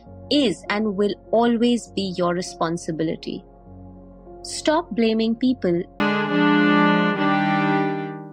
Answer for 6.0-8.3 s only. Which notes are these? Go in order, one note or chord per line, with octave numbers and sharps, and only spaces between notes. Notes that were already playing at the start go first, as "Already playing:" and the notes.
Already playing: D3 G#3 D4 G#4
F3 G#3 D4
D#3 G3 D4 G4